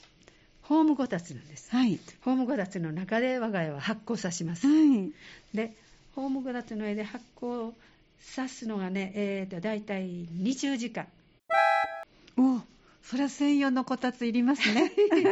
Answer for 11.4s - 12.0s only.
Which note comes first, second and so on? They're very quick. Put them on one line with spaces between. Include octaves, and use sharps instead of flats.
E5 G5 G#5